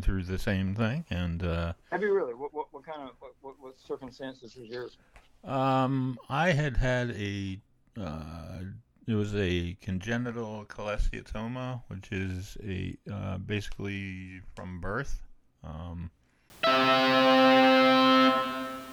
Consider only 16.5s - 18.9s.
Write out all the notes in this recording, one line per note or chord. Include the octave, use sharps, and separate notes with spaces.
C4 E5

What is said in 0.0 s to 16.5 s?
through the same thing, and uh, Have you really? What what, what kind of what, what, what circumstances was yours? um, I had had a uh, it was a congenital cholesteatoma, which is a uh, basically from birth, um,